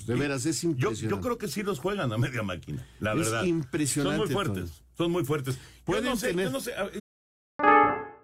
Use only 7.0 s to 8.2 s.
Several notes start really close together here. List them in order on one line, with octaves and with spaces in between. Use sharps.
D4 G#4 A4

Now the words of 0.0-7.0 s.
De veras, es impresionante. Yo, creo que sí los juegan a media máquina, la verdad. Es impresionante. Son muy fuertes, son muy fuertes. Pueden no sé,